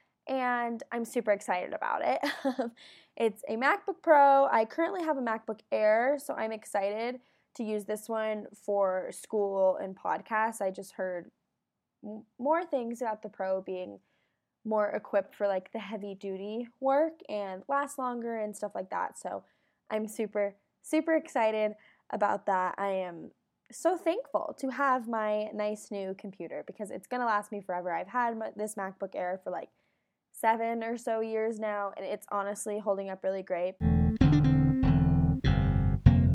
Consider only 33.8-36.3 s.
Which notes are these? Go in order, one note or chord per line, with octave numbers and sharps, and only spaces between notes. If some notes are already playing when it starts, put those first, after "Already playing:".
Already playing: E1 E2 D3 A3
E1 E2 D3 C4
D4
C4
E1 E2 D3
G1 F2 C3
G1 F2 C3 A#3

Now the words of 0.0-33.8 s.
and I'm super excited about it. it's a MacBook Pro. I currently have a MacBook Air, so I'm excited to use this one for school and podcasts. I just heard more things about the Pro being more equipped for like the heavy duty work and last longer and stuff like that. So I'm super super excited about that. I am so thankful to have my nice new computer because it's going to last me forever. I've had this MacBook Air for like seven or so years now, and it's honestly holding up really great.